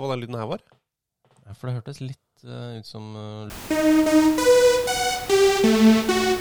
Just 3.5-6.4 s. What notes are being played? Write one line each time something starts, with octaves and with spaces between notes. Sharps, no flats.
D#4
D#4
B4
F#5
G4
A3
F#4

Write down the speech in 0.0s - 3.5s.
hva den lyden her var Ja, for det hørtes litt eh, ut som eh,